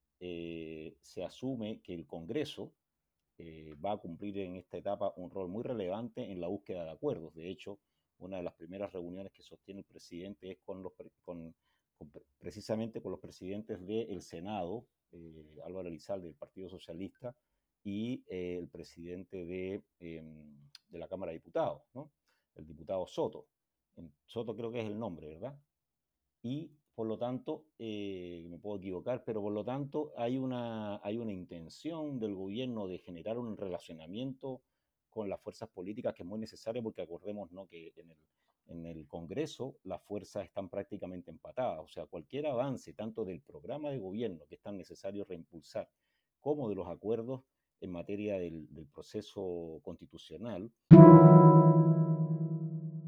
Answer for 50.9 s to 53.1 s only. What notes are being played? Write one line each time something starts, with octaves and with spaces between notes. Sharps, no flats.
D#3 E3 F#3 E4 F4